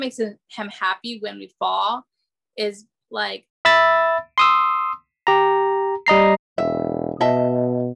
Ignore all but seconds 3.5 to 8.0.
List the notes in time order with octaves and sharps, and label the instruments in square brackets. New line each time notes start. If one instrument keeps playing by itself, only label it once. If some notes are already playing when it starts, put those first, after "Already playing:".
[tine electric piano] E5 B5 E6 A6
C6 D#6 E6
G4 A#5
G3 D#5 A#5 C7
[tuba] E1 [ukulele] E5
[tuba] B2 [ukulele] D#5 E5 A5